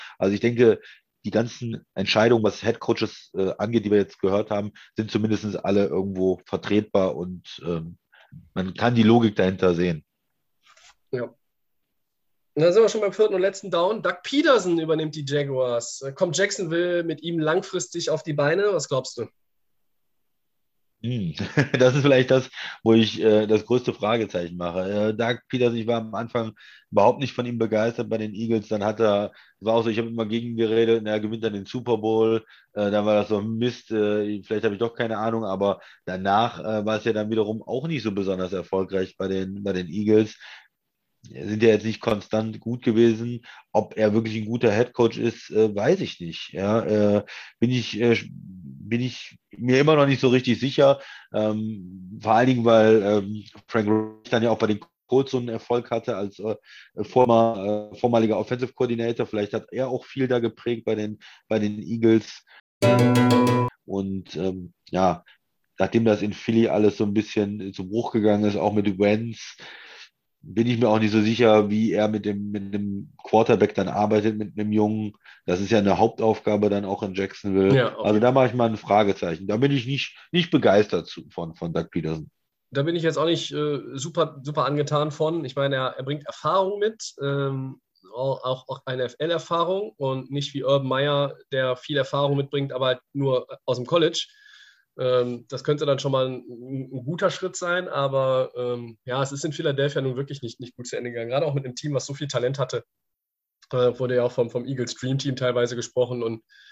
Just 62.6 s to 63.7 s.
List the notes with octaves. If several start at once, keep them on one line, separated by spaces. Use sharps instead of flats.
B2 G3
B2
B2
B2
B2